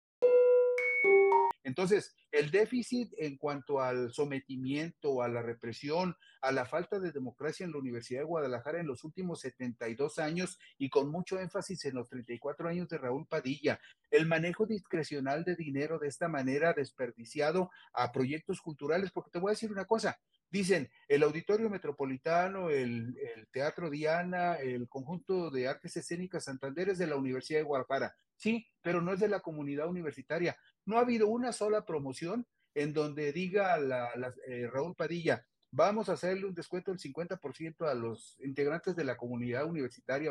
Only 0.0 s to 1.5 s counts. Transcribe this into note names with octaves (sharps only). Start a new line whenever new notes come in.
B4
C#7
G4
A#5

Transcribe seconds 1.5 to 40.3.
Entonces, el déficit en cuanto al sometimiento, a la represión, a la falta de democracia en la Universidad de Guadalajara en los últimos 72 años y con mucho énfasis en los 34 años de Raúl Padilla, el manejo discrecional de dinero de esta manera desperdiciado a proyectos culturales, porque te voy a decir una cosa, Dicen, el Auditorio Metropolitano, el, Teatro Diana, el conjunto de artes escénicas Santander es de la Universidad de Guadalajara. Sí, pero no es de la comunidad universitaria. No ha habido una sola promoción en donde diga la, eh, Raúl Padilla, vamos a hacerle un descuento del 50% a los integrantes de la comunidad universitaria,